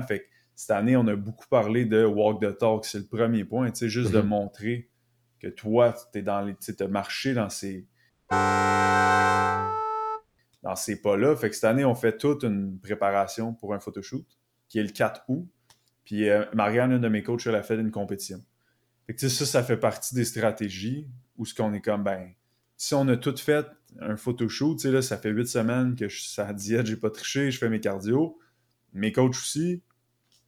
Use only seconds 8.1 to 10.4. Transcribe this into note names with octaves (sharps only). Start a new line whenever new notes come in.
G2 G4 A4 A#4 C5 F#5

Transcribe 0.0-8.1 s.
Fait que cette année, on a beaucoup parlé de walk the talk. C'est le premier point, tu sais, juste de mhm. montrer que toi, tu es dans les, tu as marché dans ces,